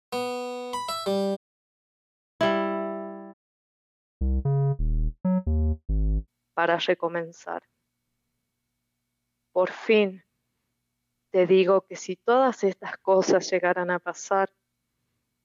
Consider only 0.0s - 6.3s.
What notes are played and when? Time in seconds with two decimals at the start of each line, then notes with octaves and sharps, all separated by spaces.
0.13 B3
0.73 B5
0.89 E5
1.06 G3
2.41 G3 E4
4.21 C2
4.45 C#3
4.79 D#1
5.25 F#3
5.47 D#2
5.89 G#1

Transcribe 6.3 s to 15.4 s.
para recomenzar. Por fin, te digo que si todas estas cosas llegaran a pasar,